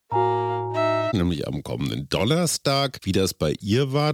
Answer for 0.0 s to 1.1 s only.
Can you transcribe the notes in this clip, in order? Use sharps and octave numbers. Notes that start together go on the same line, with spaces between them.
A2 A#3 F#4 F5 G#5 A#5
D#4 E5